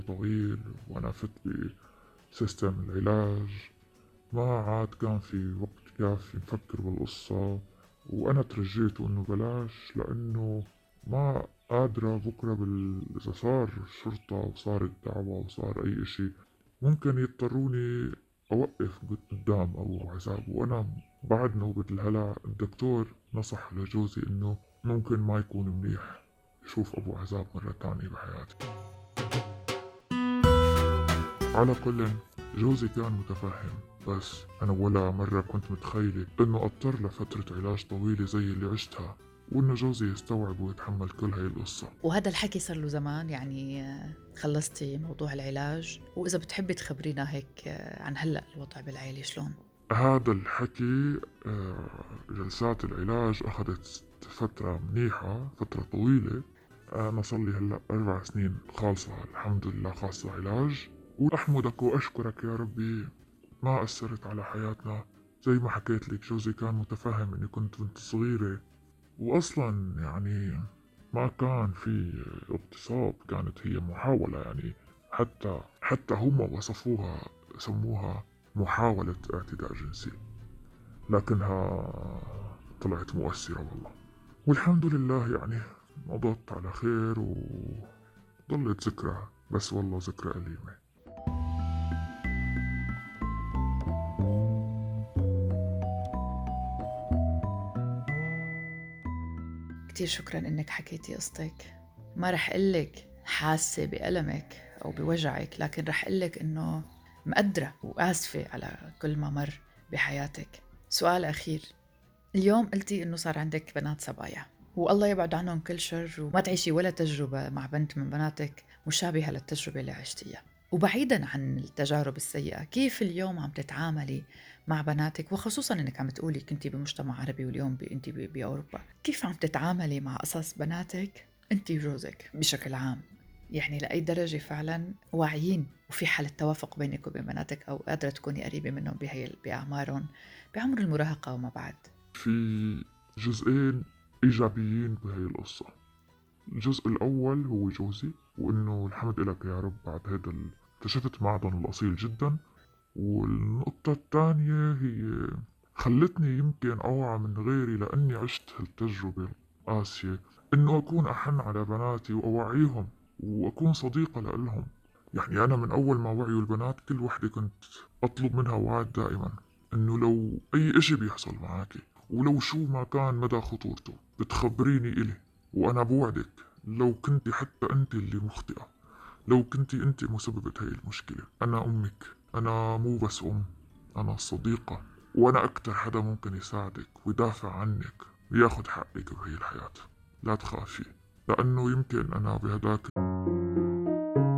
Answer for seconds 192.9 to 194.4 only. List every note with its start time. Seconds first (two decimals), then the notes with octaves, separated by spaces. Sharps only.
192.96 F#2
193.26 F3
193.56 F3
193.86 D#4
194.15 C#3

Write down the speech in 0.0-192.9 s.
طويل وأنا فت بسيستم العلاج. ما عاد كان في وقت كافي نفكر بالقصة. وأنا ترجيت إنه بلاش لأنه ما قادرة بكرة بال... إذا صار الشرطة وصارت دعوة وصار أي إشي ممكن يضطروني أوقف قدام أبو عذاب وأنا بعد نوبة الهلع الدكتور نصح لجوزي إنه ممكن ما يكون منيح يشوف أبو عذاب مرة تانية بحياته على كل جوزي كان متفهم. بس أنا ولا مرة كنت متخيلة إنه أضطر لفترة علاج طويلة زي اللي عشتها وإنه جوزي يستوعب ويتحمل كل هاي القصة. وهذا الحكي صار له زمان يعني خلصتي موضوع العلاج. وإذا بتحبي تخبرينا هيك عن هلأ الوضع بالعائلة شلون؟ هذا الحكي آه، جلسات العلاج أخذت فترة منيحة فترة طويلة. أنا صار لي هلأ أربع سنين خالصة الحمد لله خاصة علاج. وأحمدك وأشكرك يا ربي. ما أثرت على حياتنا زي ما حكيت لك جوزي كان متفهم إني كنت بنت صغيرة. وأصلا يعني ما كان في اغتصاب كانت هي محاولة يعني حتى حتى هم وصفوها سموها محاولة اعتداء جنسي. لكنها طلعت مؤثرة والله. والحمد لله يعني مضت على خير وظلت ذكرى بس والله ذكرى أليمة. كتير شكرا إنك حكيتي قصتك. ما رح قلك حاسة بألمك أو بوجعك لكن رح لك إنه مقدرة وآسفة على كل ما مر بحياتك. سؤال أخير. اليوم قلتي إنه صار عندك بنات صبايا والله يبعد عنهم كل شر وما تعيشي ولا تجربة مع بنت من بناتك مشابهة للتجربة اللي عشتيها. وبعيدا عن التجارب السيئة كيف اليوم عم تتعاملي مع بناتك؟ وخصوصا إنك عم تقولي كنتي بمجتمع عربي واليوم انت بأوروبا. كيف عم تتعاملي مع قصص بناتك؟ أنت وجوزك بشكل عام. يعني لأي درجة فعلا واعيين وفي حالة توافق بينك وبين بناتك أو قادرة تكوني قريبة منهم بهي بأعمارهم بعمر المراهقة وما بعد. في جزئين إيجابيين بهي القصة. الجزء الأول هو جوزي وإنه الحمد لك يا رب بعد هذا اكتشفت معدن الأصيل جدا والنقطة الثانية هي خلتني يمكن أوعى من غيري لأني عشت هالتجربة القاسية إنه أكون أحن على بناتي وأوعيهم وأكون صديقة لهم يعني أنا من أول ما وعيوا البنات كل وحدة كنت أطلب منها وعد دائما. إنه لو أي إشي بيحصل معاكي ولو شو ما كان مدى خطورته بتخبريني إلي وأنا بوعدك لو كنت حتى أنت اللي مخطئة. لو كنت أنت مسببة هاي المشكلة. أنا أمك. أنا مو بس أم. أنا صديقة. وأنا أكتر حدا ممكن يساعدك ويدافع عنك وياخد حقك بهي الحياة. لا تخافي لأنه يمكن أنا بهداك